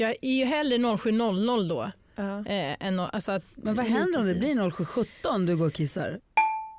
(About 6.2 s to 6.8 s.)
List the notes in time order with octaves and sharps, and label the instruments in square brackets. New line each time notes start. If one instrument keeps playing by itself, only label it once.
[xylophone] A5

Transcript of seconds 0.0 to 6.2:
Jag är ju hellre 07.00 då Uh eh, alltså att, men vad händer om det blir 07.17 du går och kissar?